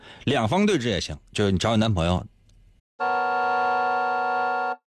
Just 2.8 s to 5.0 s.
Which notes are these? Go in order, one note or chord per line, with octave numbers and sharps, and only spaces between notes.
B3 A#4 C#5 A5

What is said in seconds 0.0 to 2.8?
两方对质也行，就是你找你男朋友